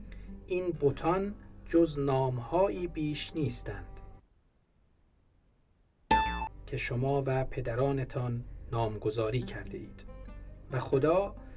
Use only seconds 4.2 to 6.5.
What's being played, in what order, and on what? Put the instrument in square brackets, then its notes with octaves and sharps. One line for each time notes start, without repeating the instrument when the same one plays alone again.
[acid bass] A#1 [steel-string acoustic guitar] A5
[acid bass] A#1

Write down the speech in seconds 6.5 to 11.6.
که شما و پدرانتان نامگذاری کرده اید و خدا